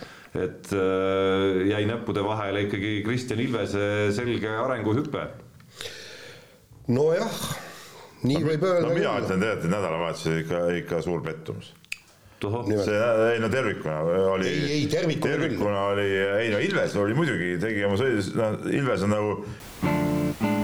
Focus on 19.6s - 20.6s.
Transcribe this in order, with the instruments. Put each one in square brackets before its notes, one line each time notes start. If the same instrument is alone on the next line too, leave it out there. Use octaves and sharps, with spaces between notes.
[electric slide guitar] F#2 D3 F3 A3 D4
A2 G#3 D4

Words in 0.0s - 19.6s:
et jäi näppude vahele ikkagi Kristjan Ilvese selge arenguhüpe nojah, nii no, võib öelda. no mina ütlen tegelikult, et nädalavahetus ikka, ikka suur pettumus. see, ei no tervikuna oli. ei, ei tervikuna, tervikuna küll. oli, ei no Ilves oli muidugi, tegi oma sõidus, noh Ilves on nagu,